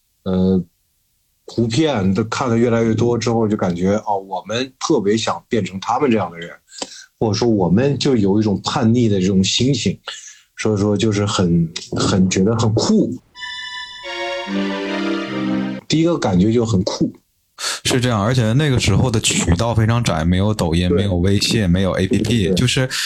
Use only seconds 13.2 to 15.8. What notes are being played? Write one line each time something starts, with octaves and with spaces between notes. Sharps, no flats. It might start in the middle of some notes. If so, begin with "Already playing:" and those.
B5 A6
F4 C#5 A#5 C#6
G3 D4 G4 B4 D5
E4 A#4 D5 D#5 F5
C3 G3 C4 D#4